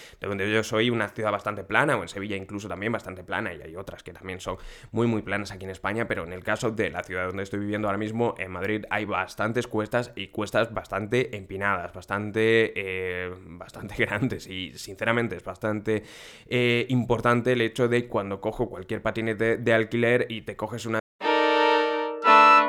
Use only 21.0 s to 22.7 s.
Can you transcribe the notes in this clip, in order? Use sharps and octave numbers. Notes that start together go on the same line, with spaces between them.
D#4 A4 A#4 D5
A3 D4 B4 E6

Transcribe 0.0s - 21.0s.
de donde yo soy, una ciudad bastante plana, o en Sevilla incluso también bastante plana, y hay otras que también son muy, muy planas aquí en España, pero en el caso de la ciudad donde estoy viviendo, ahora mismo en Madrid hay bastantes cuestas y cuestas bastante empinadas, bastante, eh, bastante grandes. Y sinceramente es bastante eh, importante el hecho de cuando cojo cualquier patinete de alquiler y te coges una